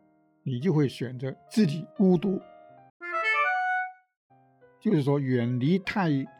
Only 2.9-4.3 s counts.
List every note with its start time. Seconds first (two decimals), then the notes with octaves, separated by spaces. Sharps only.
3.02 F4
3.12 E5
3.23 A4
3.34 D5
3.44 F#5